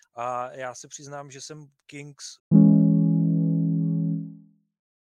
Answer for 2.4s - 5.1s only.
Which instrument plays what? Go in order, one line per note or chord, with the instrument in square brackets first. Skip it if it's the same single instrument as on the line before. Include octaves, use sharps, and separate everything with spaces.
[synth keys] E3 G#3 C#4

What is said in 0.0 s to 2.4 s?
A já se přiznám, že jsem Kings